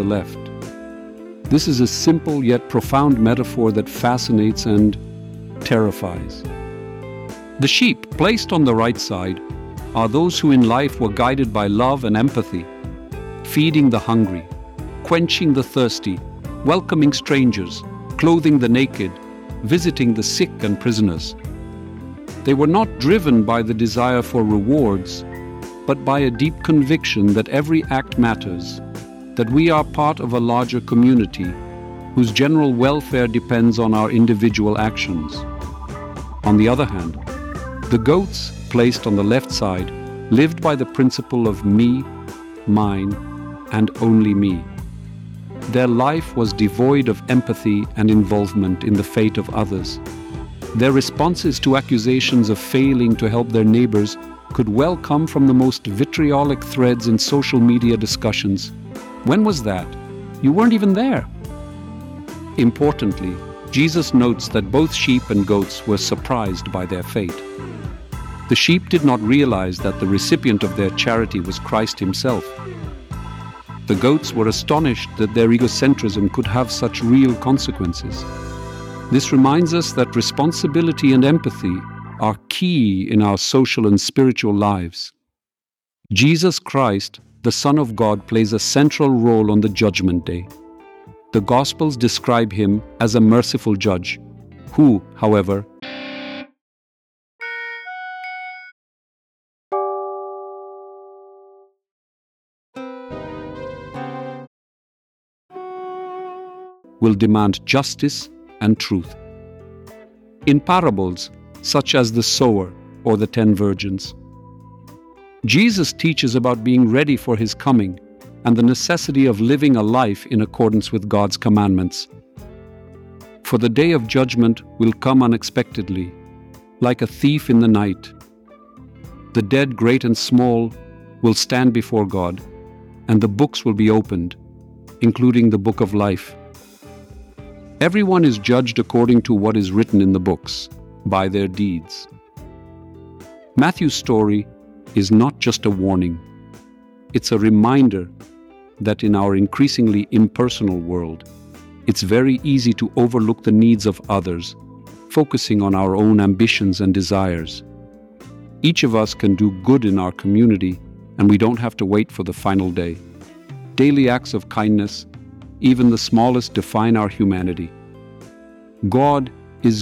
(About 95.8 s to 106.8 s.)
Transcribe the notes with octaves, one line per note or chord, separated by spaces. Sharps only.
C4 D4
A#4 F#6 C#7
F#5
C#7
G4 D5 F#5 G#5 D6
C4 B4
G1 D#2 C3 D#4
C5
C#3 B3 C4 G4
F#4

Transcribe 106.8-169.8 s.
will demand justice and truth. In parables, such as the sower or the ten virgins, Jesus teaches about being ready for his coming and the necessity of living a life in accordance with God's commandments. For the day of judgment will come unexpectedly, like a thief in the night. The dead, great and small, will stand before God, and the books will be opened, including the book of life. Everyone is judged according to what is written in the books, by their deeds. Matthew's story is not just a warning, it's a reminder that in our increasingly impersonal world, it's very easy to overlook the needs of others, focusing on our own ambitions and desires. Each of us can do good in our community, and we don't have to wait for the final day. Daily acts of kindness, even the smallest, define our humanity. God is